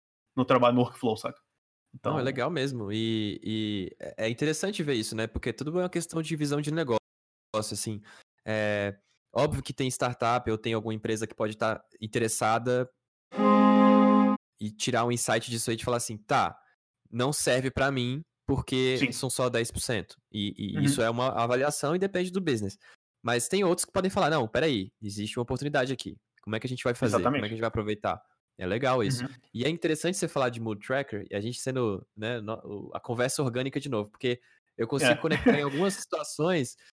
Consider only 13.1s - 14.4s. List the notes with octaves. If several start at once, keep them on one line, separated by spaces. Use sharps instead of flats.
G#3 C4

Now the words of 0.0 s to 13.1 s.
no trabalho, no workflow, saca? Então, Não, é legal mesmo. E, e, é interessante ver isso, né? Porque tudo é uma questão de visão de negócio, assim. É, óbvio que tem startup ou tem alguma empresa que pode estar interessada